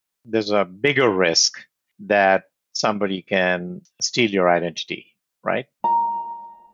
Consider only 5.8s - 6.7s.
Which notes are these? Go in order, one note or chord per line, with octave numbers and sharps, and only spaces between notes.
A#5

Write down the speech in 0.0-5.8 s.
there's a bigger risk that somebody can steal your identity, right?